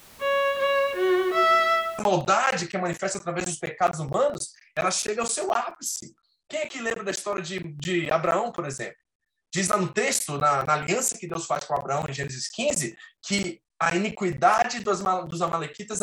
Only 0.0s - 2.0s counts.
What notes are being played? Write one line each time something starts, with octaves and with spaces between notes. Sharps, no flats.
C#5
C#5
F#4
E5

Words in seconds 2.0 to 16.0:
maldade que é manifesta através dos pecados humanos, ela chega ao seu ápice. Quem é que lembra da história de, de Abraão, por exemplo? Diz lá no texto, na, na aliança que Deus faz com Abraão em Gênesis 15, que a iniquidade dos, dos Amalequitas